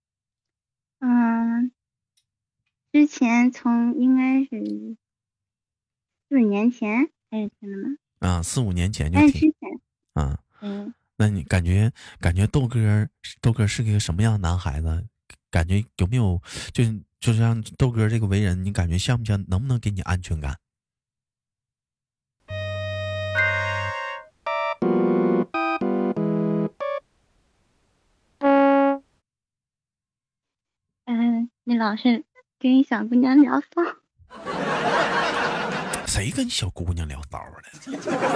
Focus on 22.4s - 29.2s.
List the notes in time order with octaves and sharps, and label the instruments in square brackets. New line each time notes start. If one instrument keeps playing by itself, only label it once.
[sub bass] G2 [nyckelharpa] D#5
[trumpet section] C5 C#5 A#5 [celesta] F#6 G6 C7
[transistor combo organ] D5 E5 A#5 D6
F3 G3 A#3 B3 F4 F#4
E4 G5 D#6
G3 B3 F4
E3 G#3
C#5 D5
[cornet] C#4